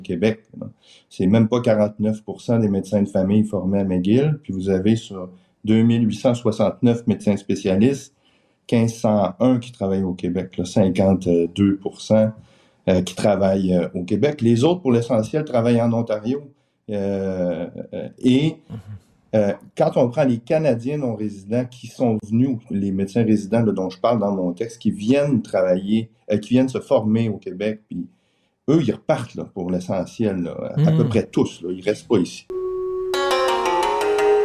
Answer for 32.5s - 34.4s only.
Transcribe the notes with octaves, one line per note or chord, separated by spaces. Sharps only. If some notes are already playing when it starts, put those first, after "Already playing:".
Already playing: F#4
C#4
C4
A#3
F3
F#3 G#4
D#3
D#3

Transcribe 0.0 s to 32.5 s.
Québec. C'est même pas 49% des médecins de famille formés à McGill. Puis vous avez sur 2869 médecins spécialistes, 1501 qui travaillent au Québec, 52% euh, qui travaillent euh, au Québec. Les autres, pour l'essentiel, travaillent en Ontario. Euh, et mm-hmm. Euh, quand on prend les Canadiens non résidents qui sont venus, les médecins résidents dont je parle dans mon texte, qui viennent travailler, euh, qui viennent se former au Québec, puis eux, ils repartent là, pour l'essentiel, à peu hmm. près tous. Là, ils restent pas ici.